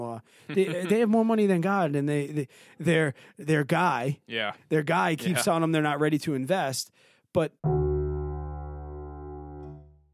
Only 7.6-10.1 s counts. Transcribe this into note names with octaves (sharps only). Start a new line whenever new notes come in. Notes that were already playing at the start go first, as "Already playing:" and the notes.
D2 F#4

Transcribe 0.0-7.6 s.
law, they, they have more money than God and they, they, their, their guy, Yeah. their guy keeps Yeah. telling them they're not ready to invest.